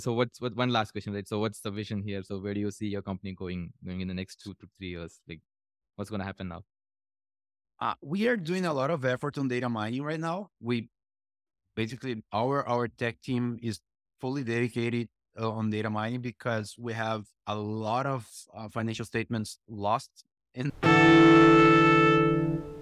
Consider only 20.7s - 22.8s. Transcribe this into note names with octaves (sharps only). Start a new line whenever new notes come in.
D3 E3 A4